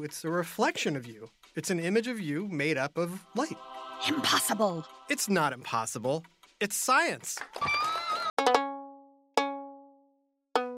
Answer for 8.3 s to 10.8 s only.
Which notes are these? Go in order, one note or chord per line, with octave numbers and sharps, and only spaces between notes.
C#4
B3
C#4
C#4
B3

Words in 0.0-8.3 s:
it's a reflection of you. It's an image of you made up of light. Impossible. It's not impossible, it's science.